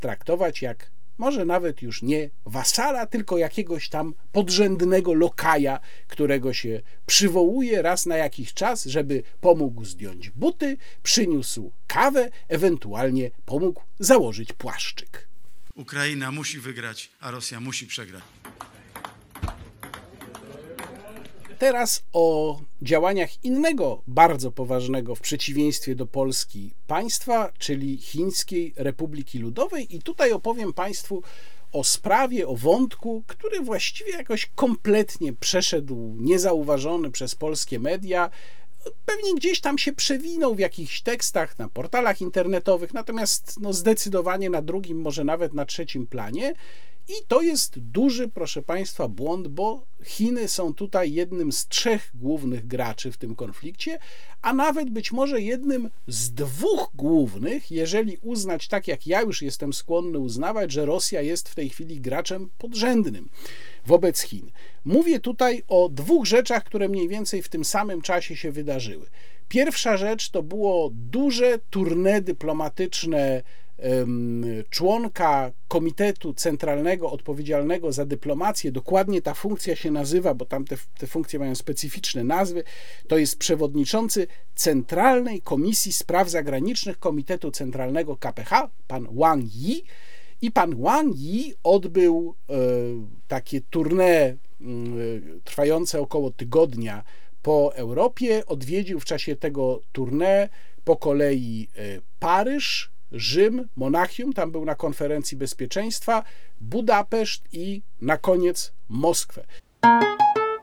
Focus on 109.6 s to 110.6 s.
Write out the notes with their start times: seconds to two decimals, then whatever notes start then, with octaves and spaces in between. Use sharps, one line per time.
109.83 A#3
110.01 G#4
110.20 G#5
110.36 A4